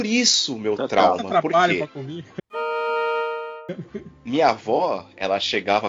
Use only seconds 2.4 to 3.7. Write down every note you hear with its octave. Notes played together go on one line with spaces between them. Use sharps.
A#4 D#5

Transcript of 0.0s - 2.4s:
isso meu trauma. Porque